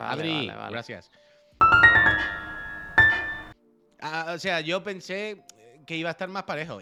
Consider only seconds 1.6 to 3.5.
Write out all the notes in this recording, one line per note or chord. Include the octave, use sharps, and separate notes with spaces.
E6
F6
A#6
A6
G#6
A6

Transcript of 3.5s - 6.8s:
Ah, o sea, yo pensé que iba a estar más parejo.